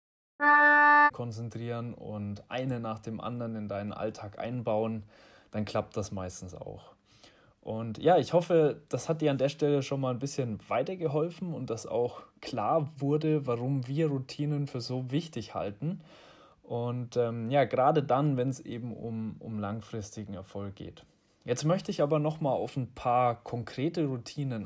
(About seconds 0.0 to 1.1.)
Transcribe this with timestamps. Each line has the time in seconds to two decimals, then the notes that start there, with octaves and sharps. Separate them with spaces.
0.42 D4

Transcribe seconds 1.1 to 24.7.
konzentrieren und eine nach dem anderen in deinen Alltag einbauen, dann klappt das meistens auch. Und ja, ich hoffe, das hat dir an der Stelle schon mal ein bisschen weitergeholfen und dass auch klar wurde, warum wir Routinen für so wichtig halten. Und ähm, ja, gerade dann, wenn es eben um, um langfristigen Erfolg geht. Jetzt möchte ich aber noch mal auf ein paar konkrete Routinen